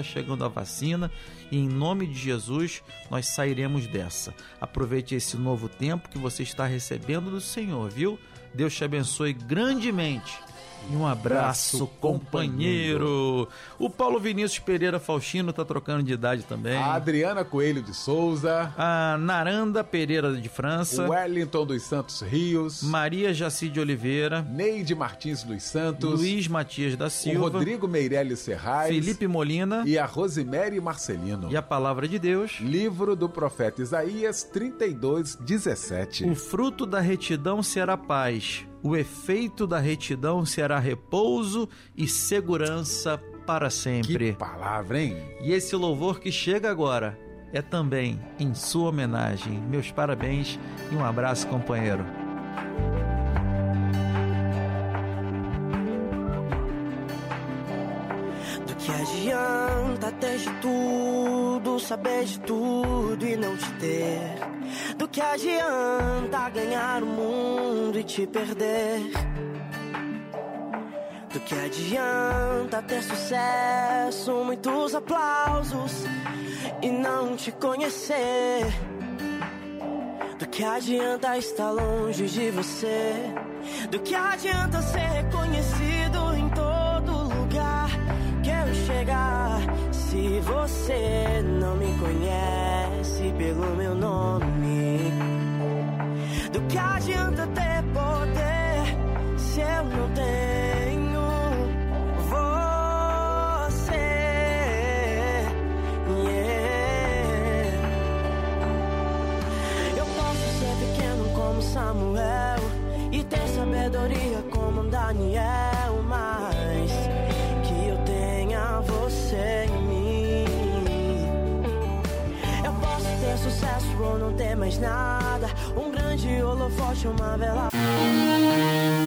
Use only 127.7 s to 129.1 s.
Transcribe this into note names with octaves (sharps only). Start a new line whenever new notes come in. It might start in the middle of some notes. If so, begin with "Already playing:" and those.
A#2
D#4
D#3